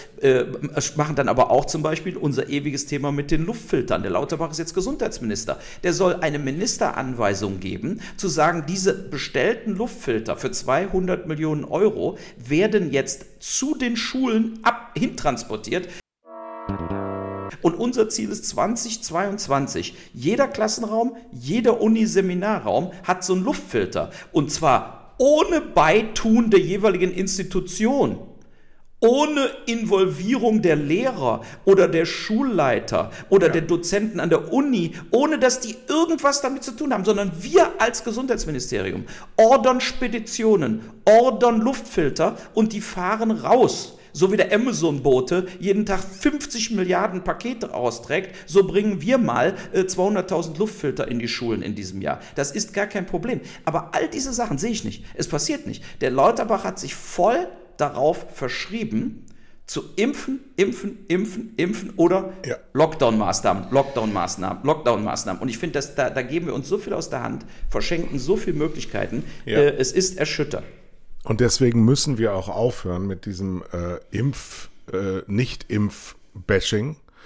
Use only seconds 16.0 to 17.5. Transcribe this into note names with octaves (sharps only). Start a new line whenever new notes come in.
A#3 E4 A#4 C#5 E5
G2
E2
G2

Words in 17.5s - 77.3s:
Und unser Ziel ist 2022. Jeder Klassenraum, jeder Uniseminarraum hat so einen Luftfilter. Und zwar ohne Beitun der jeweiligen Institution ohne Involvierung der Lehrer oder der Schulleiter oder ja. der Dozenten an der Uni, ohne dass die irgendwas damit zu tun haben, sondern wir als Gesundheitsministerium ordern Speditionen, ordern Luftfilter und die fahren raus so wie der Amazon-Bote jeden Tag 50 Milliarden Pakete austrägt, so bringen wir mal äh, 200.000 Luftfilter in die Schulen in diesem Jahr. Das ist gar kein Problem. Aber all diese Sachen sehe ich nicht. Es passiert nicht. Der Lauterbach hat sich voll darauf verschrieben, zu impfen, impfen, impfen, impfen oder ja. Lockdown-Maßnahmen, Lockdown-Maßnahmen, Lockdown-Maßnahmen. Und ich finde, da, da geben wir uns so viel aus der Hand, verschenken so viele Möglichkeiten. Ja. Äh, es ist erschütternd. Und deswegen müssen wir auch aufhören mit diesem äh, Impf, äh, Nicht-Impf-Bashing.